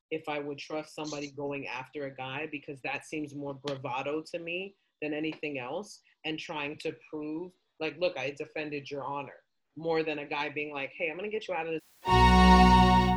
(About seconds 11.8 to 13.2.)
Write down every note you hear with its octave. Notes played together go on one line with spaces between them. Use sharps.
B1 F#3 F#4 A#5